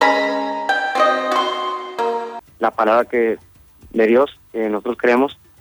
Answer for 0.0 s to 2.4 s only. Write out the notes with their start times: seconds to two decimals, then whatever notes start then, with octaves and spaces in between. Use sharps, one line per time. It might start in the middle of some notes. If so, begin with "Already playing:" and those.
0.01 G#3 C#4 A#5 B5
0.69 G5
0.95 C4 F#4 D#5
1.31 F#4 C6
1.99 A#3